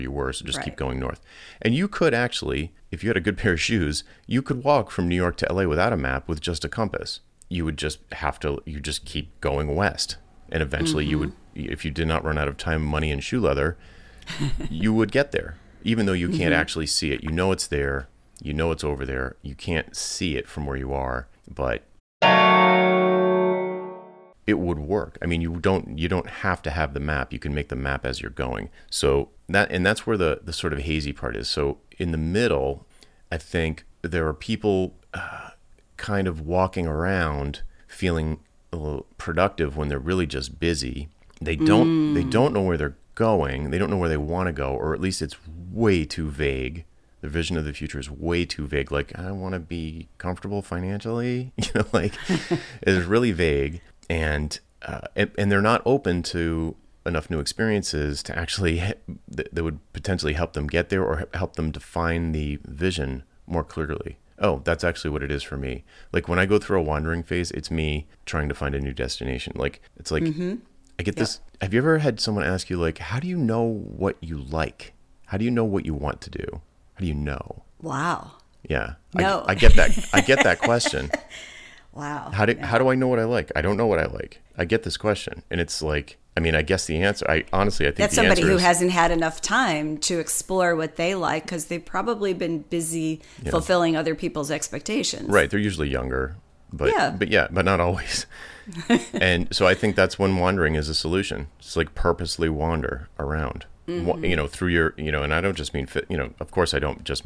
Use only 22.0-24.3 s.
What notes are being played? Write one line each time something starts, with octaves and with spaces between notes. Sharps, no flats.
D#3 F#3 A3 F5